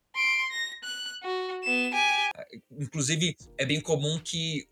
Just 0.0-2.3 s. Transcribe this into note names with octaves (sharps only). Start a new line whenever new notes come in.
C6 D7
A#6
F#6
F#4
B3 E7
G4 G#5